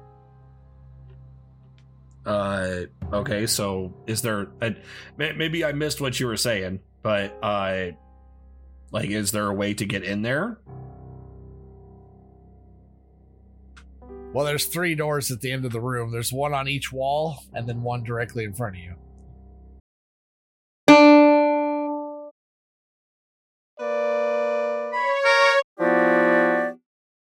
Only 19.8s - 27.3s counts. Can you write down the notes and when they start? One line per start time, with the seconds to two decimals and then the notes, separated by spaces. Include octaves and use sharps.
20.88 D4
23.79 A#3 B4 D5
24.92 C#5 B5
25.25 A#4
25.80 F3 B3 E4 F#4 G4 D5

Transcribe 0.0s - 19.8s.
Uh, okay, so is there? A, maybe I missed what you were saying, but uh, like, is there a way to get in there? Well, there's three doors at the end of the room. There's one on each wall, and then one directly in front of you.